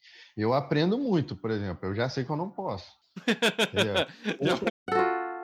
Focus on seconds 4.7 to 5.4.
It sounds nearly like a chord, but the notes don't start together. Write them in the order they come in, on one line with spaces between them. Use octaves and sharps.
F#5 A4 F#4 F4